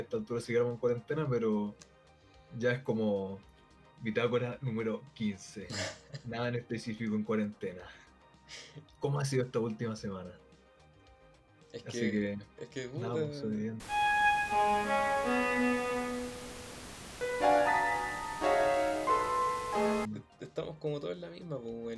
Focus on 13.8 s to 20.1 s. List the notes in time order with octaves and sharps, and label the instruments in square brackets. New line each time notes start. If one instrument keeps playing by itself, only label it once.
[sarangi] G#5
G#3
C#4
B3
B3
[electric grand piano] B4
D4 F#4 D5 F5 F#5 G#5
A5 A#5 D#6 A6 B6
D#4 F#4 G#4 C#5 E5 F5
A4 B4 C6
A3 G#4 D#5 G#5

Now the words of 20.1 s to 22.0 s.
estamos como todos en la misma, pues,